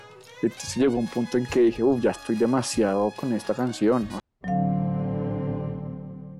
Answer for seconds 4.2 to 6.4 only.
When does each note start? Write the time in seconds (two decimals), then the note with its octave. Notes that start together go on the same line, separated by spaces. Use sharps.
4.44 A1 D3 F#3 C4 F5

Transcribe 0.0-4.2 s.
Entonces llegó un punto en que dije, uff, ya estoy demasiado con esta canción, o